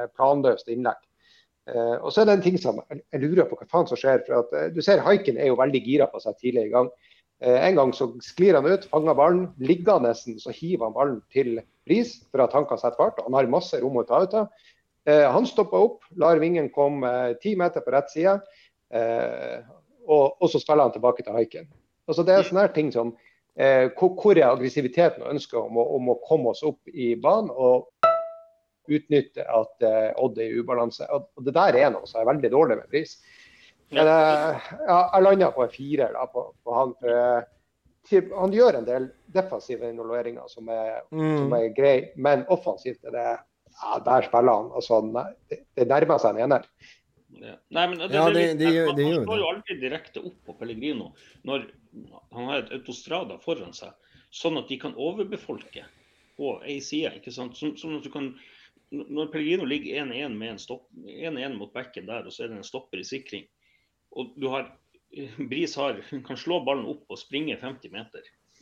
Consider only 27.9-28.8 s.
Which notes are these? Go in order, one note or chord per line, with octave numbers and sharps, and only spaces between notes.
E5 E6